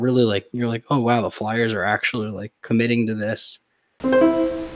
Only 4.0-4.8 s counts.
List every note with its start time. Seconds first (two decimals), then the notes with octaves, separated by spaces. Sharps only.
4.04 C4
4.12 C5
4.21 E4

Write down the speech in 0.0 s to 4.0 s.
Really like, you're like, oh, wow, the Flyers are actually like committing to this.